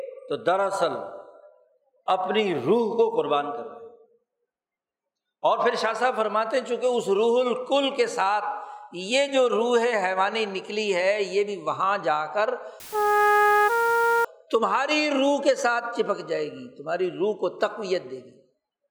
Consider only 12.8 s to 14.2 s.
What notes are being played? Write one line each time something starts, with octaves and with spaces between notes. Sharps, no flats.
G#4
A#4